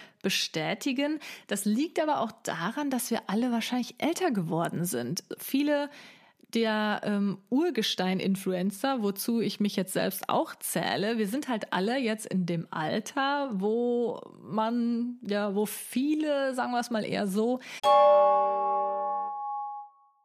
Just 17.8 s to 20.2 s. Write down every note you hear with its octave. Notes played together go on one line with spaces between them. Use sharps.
G3 A#3 D4 G#5 C#6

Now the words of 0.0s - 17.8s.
bestätigen. Das liegt aber auch daran, dass wir alle wahrscheinlich älter geworden sind. Viele der ähm, Urgestein-Influencer, wozu ich mich jetzt selbst auch zähle, wir sind halt alle jetzt in dem Alter, wo man, ja, wo viele, sagen wir es mal eher so,